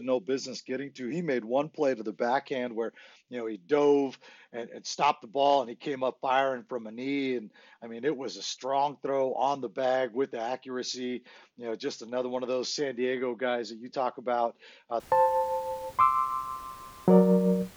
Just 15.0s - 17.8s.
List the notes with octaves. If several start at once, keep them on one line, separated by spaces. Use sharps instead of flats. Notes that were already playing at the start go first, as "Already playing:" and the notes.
C5 A5
C6 D6 E6
F#3 A#4 D5